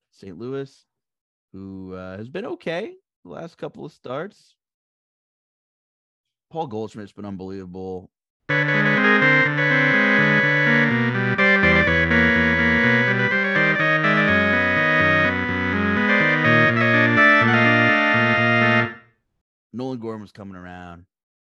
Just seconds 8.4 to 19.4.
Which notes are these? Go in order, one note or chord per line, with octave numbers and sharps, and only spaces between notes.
D3 B4 C#5
B4 C#5
G#3
B4 C#5
C4
G#4 A#4
D3 A#4 C5
D3
B4 C#5
C4
G#3
D3
D3
A#3
B2
G3
G3 C5 D5
E2 C5 D5
D5
E2 B4 C#5
A#3 B4 C#5
E2
A#3
B2
G3
B4
G3 C5
C#5
D#3 C5 D5
D5
D#3 C#5 D#5
G#3 D5 E5
D5
F#2 C#5 D#5
B3
D#3
F#2
B3
F#2
G#3
B3
C5 D5
D#3
A#2 C#5 D#5
A#2
E5
C#5 D#5
D4
A3 D5 E5
A#2
F#5
D#5 F5
D4
A3
A#2
A#2
A3